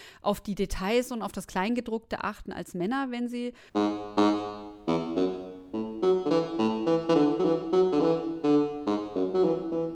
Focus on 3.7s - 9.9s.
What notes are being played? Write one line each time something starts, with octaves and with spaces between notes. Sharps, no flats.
G#2
G#2
E2
F#2
A2
F#3
D3
E3
A2
E3
E3
D3
F#3
E3
F#3
D3
E3
D3
G#2
F#2
F#3
E3
E3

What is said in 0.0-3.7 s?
auf die Details und auf das Kleingedruckte achten als Männer, wenn sie,